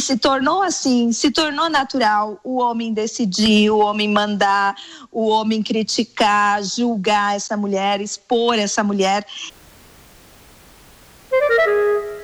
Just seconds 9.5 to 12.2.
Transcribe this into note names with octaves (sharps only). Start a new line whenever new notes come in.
C5
D5
A#4
E5
G#4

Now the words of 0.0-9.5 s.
se tornou assim, se tornou natural o homem decidir, o homem mandar, o homem criticar, julgar essa mulher, expor essa mulher